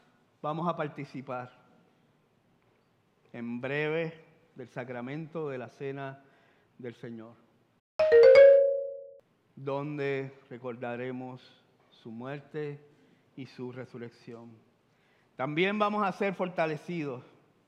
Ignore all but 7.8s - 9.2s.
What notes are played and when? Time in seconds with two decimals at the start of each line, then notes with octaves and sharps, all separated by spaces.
7.99 D#5
8.12 A#4
8.23 C5
8.35 C#5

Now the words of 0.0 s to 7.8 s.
vamos a participar en breve del sacramento de la cena del Señor